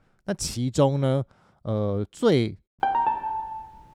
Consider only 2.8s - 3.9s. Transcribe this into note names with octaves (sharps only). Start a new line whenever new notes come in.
G5
A#5
A5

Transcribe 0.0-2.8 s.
那其中呢，呃，最